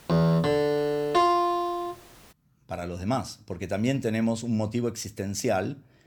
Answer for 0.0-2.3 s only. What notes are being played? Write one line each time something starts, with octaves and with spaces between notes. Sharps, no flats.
E2
D3
F4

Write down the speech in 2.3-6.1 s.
para los demás, porque también tenemos un motivo existencial,